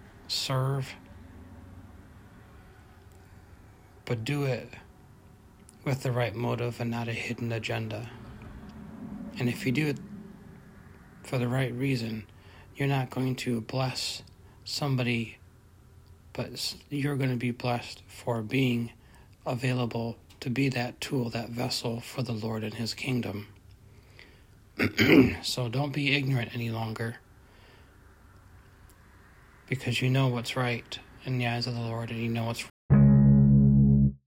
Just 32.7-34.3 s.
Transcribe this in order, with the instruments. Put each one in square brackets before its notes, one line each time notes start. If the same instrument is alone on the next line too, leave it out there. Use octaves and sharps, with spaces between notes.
[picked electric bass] C2 C#3 G#3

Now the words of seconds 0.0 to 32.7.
Serve. But do it with the right motive and not a hidden agenda. And if you do it for the right reason, you're not going to bless somebody, but you're going to be blessed for being available to be that tool, that vessel for the Lord and His kingdom. so don't be ignorant any longer because you know what's right in the eyes of the Lord and you know what's